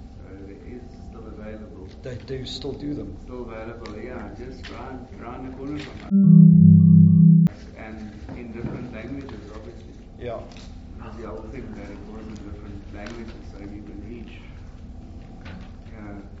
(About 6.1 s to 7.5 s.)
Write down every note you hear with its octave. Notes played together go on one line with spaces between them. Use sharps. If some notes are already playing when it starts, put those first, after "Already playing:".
Already playing: G3
E3
G2
E3
E3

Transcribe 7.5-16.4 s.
us and in different languages obviously. Yeah. That's the whole thing that it was in different languages so you can reach yeah,